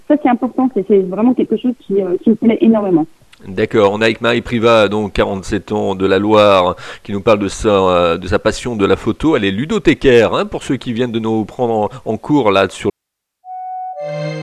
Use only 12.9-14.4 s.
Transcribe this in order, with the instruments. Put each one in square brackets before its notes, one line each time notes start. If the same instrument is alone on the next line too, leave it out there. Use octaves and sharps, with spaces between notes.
[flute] F#5
[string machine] D#3 C5 C7 [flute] D5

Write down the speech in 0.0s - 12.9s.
Ça c'est important, c'est, c'est vraiment quelque chose qui, euh, qui me plaît énormément. D'accord, on est avec Marie Priva, donc 47 ans de la Loire, qui nous parle de sa, euh, passion de la photo. Elle est ludothécaire, hein, pour ceux qui viennent de nous prendre en, cours là sur